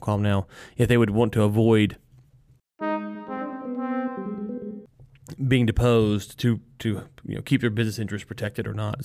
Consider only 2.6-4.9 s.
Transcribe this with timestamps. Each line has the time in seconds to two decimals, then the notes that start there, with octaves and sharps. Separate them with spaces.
2.81 G#3 D#4
3.28 G#3 C4
3.41 D4
3.53 C4
3.65 B3
3.77 C4
4.17 G3
4.26 G#3
4.38 G#3
4.49 B3
4.62 G#3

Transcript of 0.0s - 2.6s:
call them now, if they would want to avoid